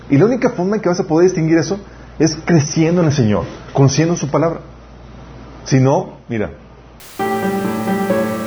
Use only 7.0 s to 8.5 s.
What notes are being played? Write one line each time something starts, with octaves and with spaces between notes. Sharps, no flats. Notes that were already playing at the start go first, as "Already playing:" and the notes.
A2 G4
G3 G4
A2
G3 G4
A2 C#5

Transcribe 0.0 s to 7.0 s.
Y la única forma en que vas a poder distinguir eso es creciendo en el Señor, conociendo su palabra. Si no, mira,